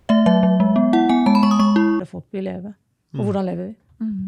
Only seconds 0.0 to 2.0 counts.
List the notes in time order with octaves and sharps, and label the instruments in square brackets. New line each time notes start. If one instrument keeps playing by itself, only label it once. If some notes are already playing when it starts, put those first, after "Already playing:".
[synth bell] A3 E5
F#3 E5
F#3
G#3
B3
E4 F#5
B3 G#5
G#3 A5
B5
G#3 C#6
D#6
G#3 C#6
E4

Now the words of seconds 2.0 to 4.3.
det folk vil leve, og hvordan lever vi.